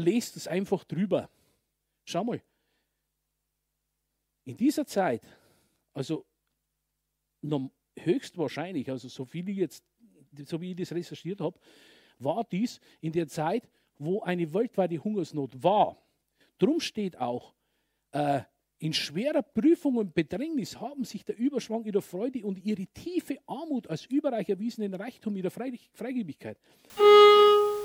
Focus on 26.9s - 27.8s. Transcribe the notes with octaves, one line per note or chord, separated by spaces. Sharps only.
G#4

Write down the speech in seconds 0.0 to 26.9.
lest es einfach drüber. Schau mal, in dieser Zeit, also höchstwahrscheinlich, also so viel ich jetzt, so wie ich das recherchiert habe, war dies in der Zeit, wo eine weltweite Hungersnot war. Drum steht auch, äh, in schwerer Prüfung und Bedrängnis haben sich der Überschwang ihrer Freude und ihre tiefe Armut als überreich erwiesenen Reichtum ihrer Freigebigkeit.